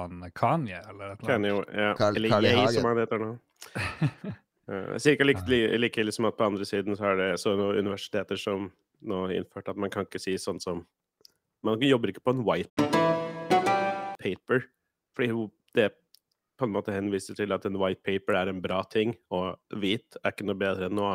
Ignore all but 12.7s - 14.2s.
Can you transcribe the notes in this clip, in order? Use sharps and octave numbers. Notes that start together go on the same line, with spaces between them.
D3 D4
E3 E4
F#3 F#4
G3 G4